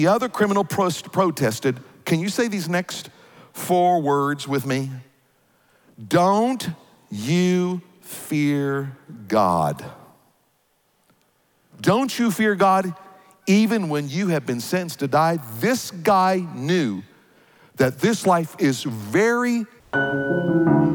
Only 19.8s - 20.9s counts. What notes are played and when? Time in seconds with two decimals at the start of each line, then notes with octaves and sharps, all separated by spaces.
19.93 C#3 F#6
20.12 C#3
20.30 F3
20.48 E3
20.67 D2